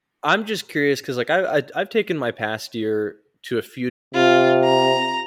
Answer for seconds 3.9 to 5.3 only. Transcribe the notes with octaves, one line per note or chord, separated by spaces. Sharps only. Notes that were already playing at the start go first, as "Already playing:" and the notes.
C3 F4
A#5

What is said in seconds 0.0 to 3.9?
I'm just curious because like I, I I've taken my past year to a few